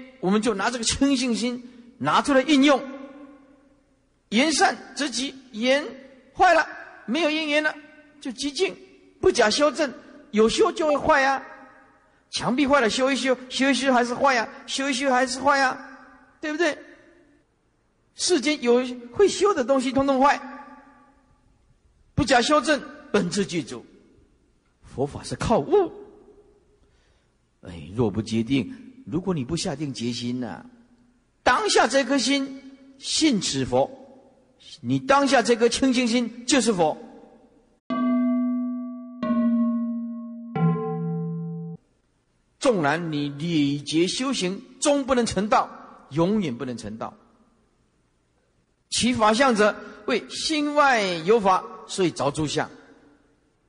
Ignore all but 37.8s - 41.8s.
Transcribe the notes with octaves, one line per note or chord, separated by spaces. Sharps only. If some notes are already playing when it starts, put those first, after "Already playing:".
B3
A#3
E3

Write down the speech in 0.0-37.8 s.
我们就拿这个清净心拿出来运用。缘善则极，缘坏了，没有因缘了，就极尽，不假修正，有修就会坏呀。墙壁坏了，修一修，修一修还是坏呀，修一修还是坏呀，对不对？世间有会修的东西，通通坏，不假修正，本质具足。佛法是靠悟。哎，若不决定，如果你不下定决心呢？当下这颗心信此佛，你当下这颗清净心就是佛。